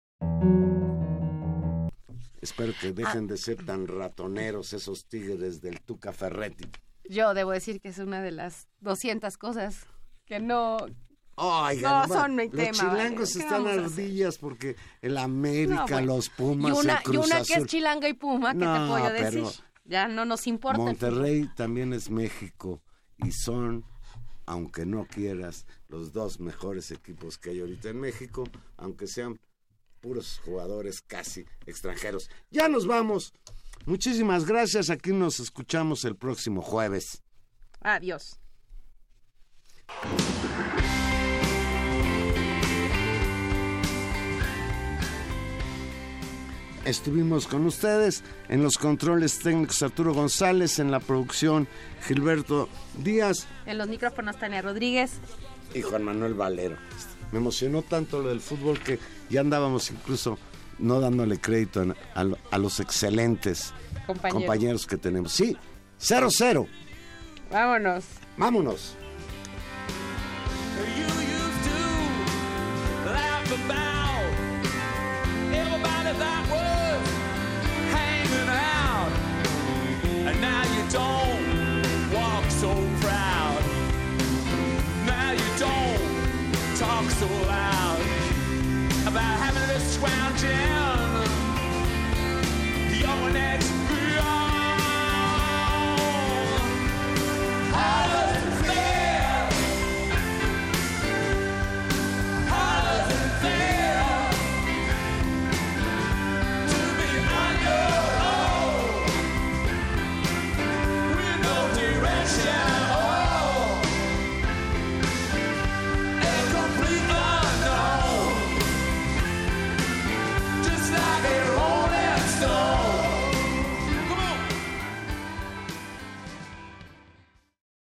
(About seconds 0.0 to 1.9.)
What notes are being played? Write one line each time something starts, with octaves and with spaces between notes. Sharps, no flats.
E2
F#3
E2
E2
D#3
D#3
E2
E2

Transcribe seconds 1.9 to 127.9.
Espero que dejen de ser tan ratoneros esos Tigres del Tuca Ferretti. Yo debo decir que es una de las 200 cosas que no, Oigan, No, son mi los tema, chilangos ¿qué están ardillas porque el América, No, bueno. los Pumas, y una, el Cruz y una que Azul. es chilanga y puma, ¿qué te No, puedo decir? Ya no nos importa. Monterrey también es México y son, aunque no quieras, los dos mejores equipos que hay ahorita en México, aunque sean puros jugadores casi extranjeros. Ya nos vamos. Muchísimas gracias. Aquí nos escuchamos el próximo jueves. Adiós. Estuvimos con ustedes en los controles técnicos Arturo González, en la producción Gilberto Díaz En los micrófonos Tania Rodríguez. y Juan Manuel Valero. Me emocionó tanto lo del fútbol que ya andábamos incluso no dándole crédito a, a lo- a los excelentes Compañeros. compañeros que tenemos. Sí, 0-0. Vámonos. Vámonos.